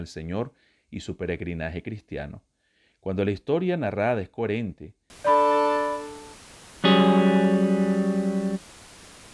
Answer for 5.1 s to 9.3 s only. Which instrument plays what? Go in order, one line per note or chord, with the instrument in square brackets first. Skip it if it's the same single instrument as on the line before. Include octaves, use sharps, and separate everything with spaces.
[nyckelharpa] D4 A4 [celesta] D5 B5
[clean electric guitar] F#3 G3 C#4 G#4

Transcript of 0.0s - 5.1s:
el Señor y su peregrinaje cristiano. Cuando la historia narrada es coherente